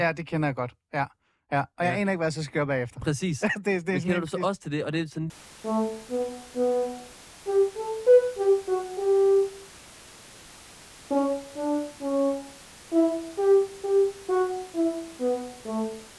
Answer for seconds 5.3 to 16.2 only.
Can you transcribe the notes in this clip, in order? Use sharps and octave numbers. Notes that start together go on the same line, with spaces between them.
A3
B3
B3
G4
A4
B4
G4
F#4
G4
C#4
D4
C#4
E4
G4
G4
F#4
E4
B3
A3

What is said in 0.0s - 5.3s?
Ja, det kender jeg godt. Ja. Ja. Og jeg Ja. aner ikke, hvad jeg så skal gøre bagefter. Præcis. det, det, er sådan kender en- du så også til det, og det er sådan